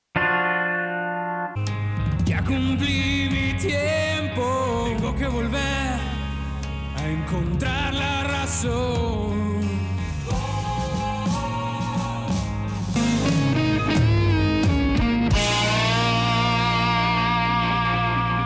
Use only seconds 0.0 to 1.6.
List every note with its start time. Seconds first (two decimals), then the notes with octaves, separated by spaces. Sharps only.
0.16 F3 D4 F4 F#4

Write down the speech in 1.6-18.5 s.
ya cumplí mi tiempo. Tengo que volver a encontrar la razón.